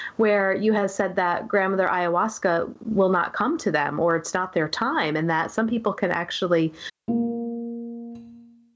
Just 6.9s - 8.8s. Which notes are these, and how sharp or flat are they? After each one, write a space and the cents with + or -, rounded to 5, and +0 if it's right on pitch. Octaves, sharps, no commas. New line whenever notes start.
A#3 +10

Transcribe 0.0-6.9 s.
where you have said that grandmother ayahuasca will not come to them or it's not their time and that some people can actually